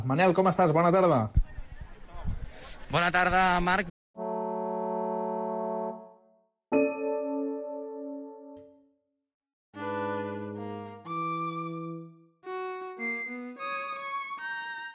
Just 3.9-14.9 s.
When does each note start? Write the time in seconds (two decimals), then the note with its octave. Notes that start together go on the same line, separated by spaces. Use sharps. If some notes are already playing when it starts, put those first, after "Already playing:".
4.17 F#3 A3
6.72 C#4 A4 D5 D#7
9.75 G#2 D4 B4
10.57 A#3
11.06 E3 D6
12.45 F#4
12.98 A#3 C7
13.28 B3
13.59 C#5 D#6
13.99 C#6
14.40 A#5 G6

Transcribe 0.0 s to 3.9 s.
Manel, com estàs? Bona tarda. Bona tarda, Marc.